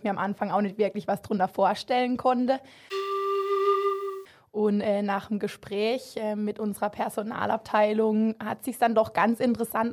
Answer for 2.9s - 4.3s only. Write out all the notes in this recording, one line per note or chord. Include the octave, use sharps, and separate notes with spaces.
G4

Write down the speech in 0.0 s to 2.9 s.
mir am Anfang auch nicht wirklich was drunter vorstellen konnte.